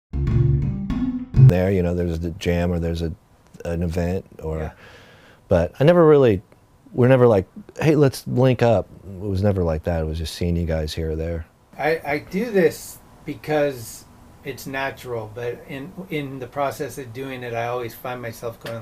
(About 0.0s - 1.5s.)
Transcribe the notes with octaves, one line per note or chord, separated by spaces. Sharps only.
C#2
C#2 A#2
G3
B3 C4
A2 C3